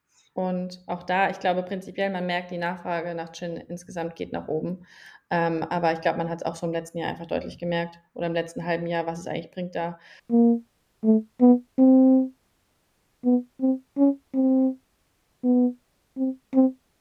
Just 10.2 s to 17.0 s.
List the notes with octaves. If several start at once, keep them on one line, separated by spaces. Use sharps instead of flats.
A#3
A3
B3
C4
B3
C4
C#4
C4
B3
C4
C4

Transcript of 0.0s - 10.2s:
Und auch da, ich glaube prinzipiell, man merkt, die Nachfrage nach Gin insgesamt geht nach oben. Ähm, aber ich glaube, man hat es auch schon im letzten Jahr einfach deutlich gemerkt oder im letzten halben Jahr, was es eigentlich bringt, da